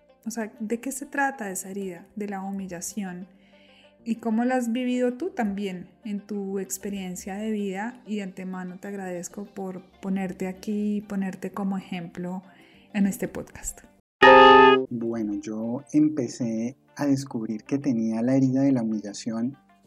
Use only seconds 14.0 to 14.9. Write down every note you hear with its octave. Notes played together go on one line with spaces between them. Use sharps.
C3 G#4 C5 A5 A#5 A#6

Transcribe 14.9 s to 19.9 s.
Bueno, yo empecé a descubrir que tenía la herida de la humillación